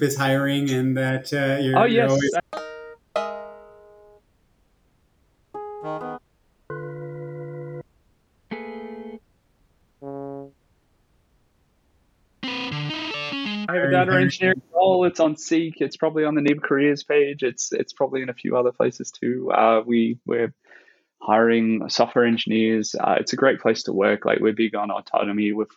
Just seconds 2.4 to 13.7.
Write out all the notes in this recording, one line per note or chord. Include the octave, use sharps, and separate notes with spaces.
D#4 A#4
G#3 A#4 D#5 E5
G#4
D#3
D#3 B3
D3 F4 B4
A3 A#3 G#4 A4 B4
C#3
C4 B4
D3
D#4 E4
A4 D5
C#4
G#3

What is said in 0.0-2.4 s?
is hiring, and that uh, you're. Oh yes, you're